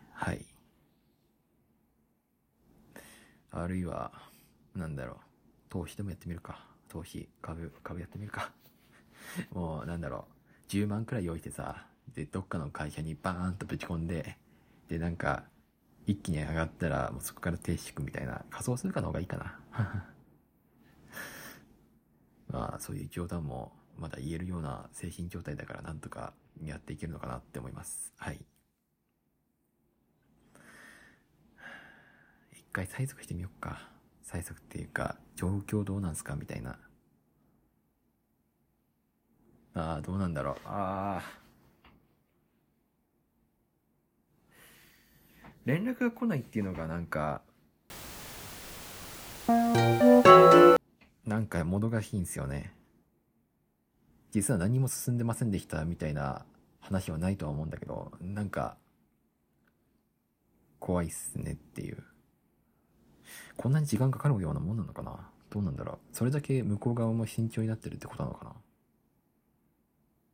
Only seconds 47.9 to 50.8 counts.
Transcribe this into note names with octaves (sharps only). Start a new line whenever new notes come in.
A#3
A#2 A#4 G5
B3 D5
F2 E3 F#4 C#5 B5 E6
D4 F4 A4 B4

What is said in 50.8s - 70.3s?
なんかもどかしいんですよね。実は何も進んでませんでしたみたいな話はないとは思うんだけど、なんか、怖いっすねっていう。こんなに時間かかるようなもんなのかな？どうなんだろう？それだけ向こう側も慎重になってるってことなのかな？